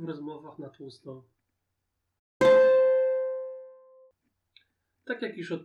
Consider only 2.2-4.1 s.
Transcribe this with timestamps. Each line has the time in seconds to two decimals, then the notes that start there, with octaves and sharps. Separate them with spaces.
2.41 C5 A5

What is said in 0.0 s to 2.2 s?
rozmowach na tłusto.